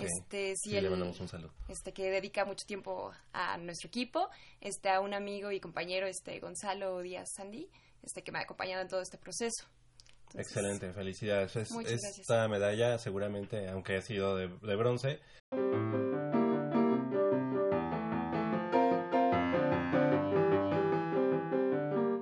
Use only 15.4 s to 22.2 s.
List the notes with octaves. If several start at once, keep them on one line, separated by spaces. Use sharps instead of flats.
G3 C4
A2
G3 C4
D3
G3 A#3 E4
D3
G3 A#3 E4
C3
G3 D4
C3
G3 D4
E2
E3 A3
E2
E3 A3
F3
C4 F4 A#4
F3
C4 F4 A#4
F2
D3 F3 C4
F2
D3 F3 C4
G2
E3 G3
G2
E3 G3
E3
G3 C4
E3
G3 C4
D3
G3
A#3